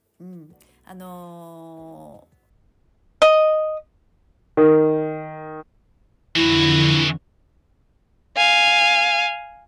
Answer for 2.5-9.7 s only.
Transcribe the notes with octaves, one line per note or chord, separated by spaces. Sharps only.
D#5
D#3
F2 D3 E3 E4 F#4
F5 G#5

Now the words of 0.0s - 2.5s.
うん。あのー